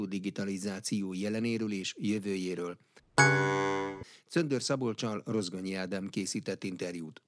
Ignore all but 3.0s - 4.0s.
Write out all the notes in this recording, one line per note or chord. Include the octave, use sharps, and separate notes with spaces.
G2 C#3 F#6 G#6 C#7